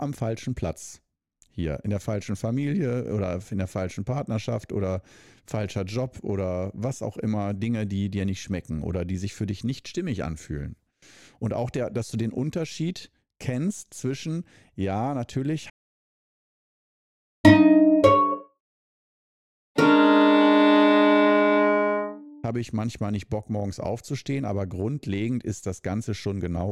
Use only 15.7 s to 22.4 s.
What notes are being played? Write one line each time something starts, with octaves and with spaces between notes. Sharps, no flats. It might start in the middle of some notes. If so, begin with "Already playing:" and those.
D#4
C#5
G#3 C#4 D4 A#4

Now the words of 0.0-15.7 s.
am falschen Platz. Hier, in der falschen Familie oder in der falschen Partnerschaft oder falscher Job oder was auch immer, Dinge, die dir nicht schmecken oder die sich für dich nicht stimmig anfühlen. Und auch, der, dass du den Unterschied kennst zwischen, ja, natürlich